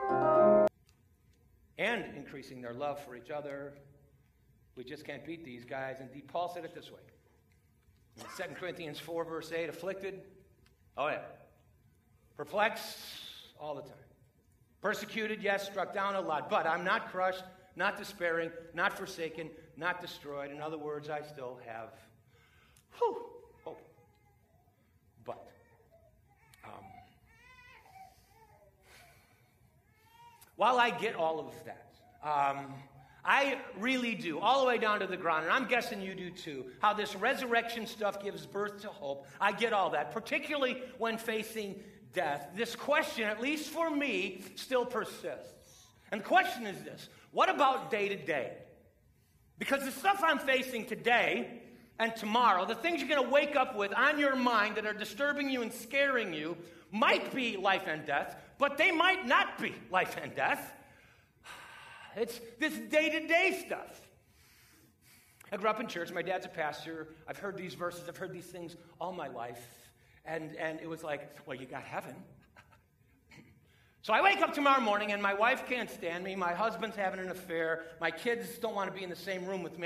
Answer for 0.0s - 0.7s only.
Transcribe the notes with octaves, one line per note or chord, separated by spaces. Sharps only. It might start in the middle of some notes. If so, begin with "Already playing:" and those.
Already playing: G4 C5
C3 F4
D#4
F3 G#3 F4